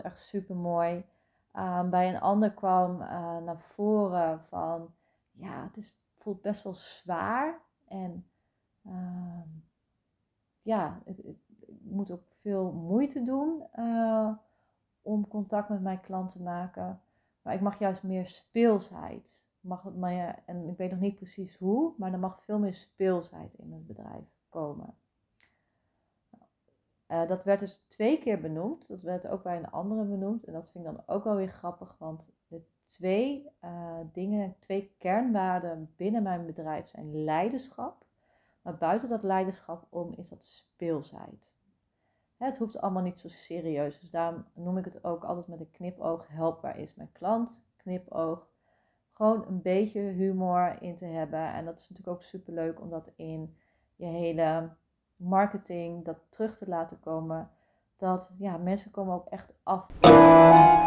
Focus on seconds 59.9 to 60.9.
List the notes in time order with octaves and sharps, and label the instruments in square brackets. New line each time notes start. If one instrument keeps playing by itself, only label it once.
[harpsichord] F2 A#2 [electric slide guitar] E3 [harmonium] D4 E4 B4
[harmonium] F4 F#5 [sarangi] G#5